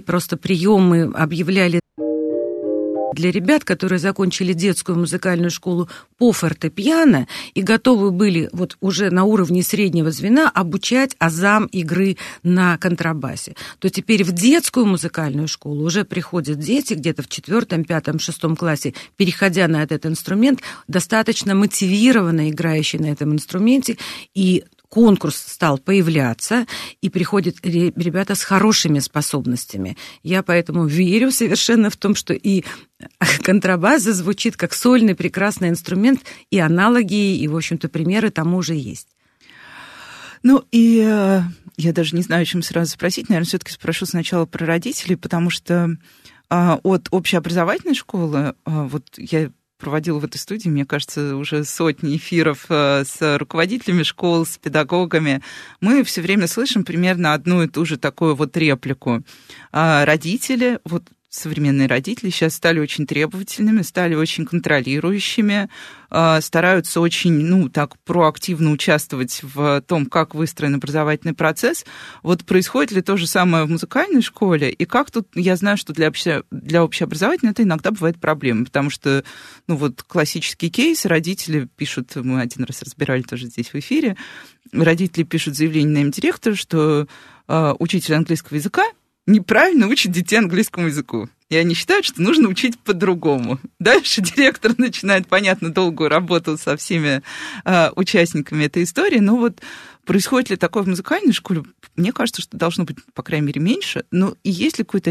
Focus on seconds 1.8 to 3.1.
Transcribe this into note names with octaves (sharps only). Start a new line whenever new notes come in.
D#4 A#4 D5
F4 G#4 D5
D#4 G#4 C5
C5 D#5 G5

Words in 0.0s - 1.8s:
просто приемы объявляли